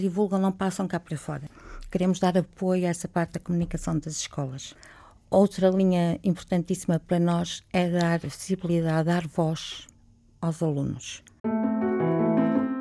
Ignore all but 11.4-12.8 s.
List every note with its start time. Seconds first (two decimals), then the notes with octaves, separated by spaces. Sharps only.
11.44 A3
11.63 C4
11.81 F#4
12.00 E3
12.19 A3
12.37 C4
12.55 C4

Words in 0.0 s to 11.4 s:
divulgam, não passam cá para fora. Queremos dar apoio a essa parte da comunicação das escolas. Outra linha importantíssima para nós é dar visibilidade, dar voz aos alunos,